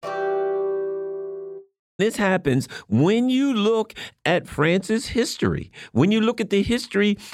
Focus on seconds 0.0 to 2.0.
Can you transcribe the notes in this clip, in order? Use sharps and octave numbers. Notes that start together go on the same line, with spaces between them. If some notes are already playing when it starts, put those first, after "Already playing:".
E3 G3 F#4 G4